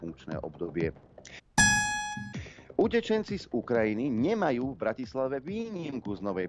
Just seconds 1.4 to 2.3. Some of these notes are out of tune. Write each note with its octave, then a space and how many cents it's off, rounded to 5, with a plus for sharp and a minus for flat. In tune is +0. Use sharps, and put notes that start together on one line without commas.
G#5 +15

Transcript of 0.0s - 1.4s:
funkčné obdobie.